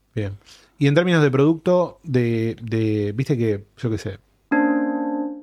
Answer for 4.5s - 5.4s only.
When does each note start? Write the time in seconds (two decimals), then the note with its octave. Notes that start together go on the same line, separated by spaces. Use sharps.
4.51 A#3 C#4 D4 C5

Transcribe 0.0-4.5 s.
Bien. Y en términos de producto, de, de viste que, yo qué sé,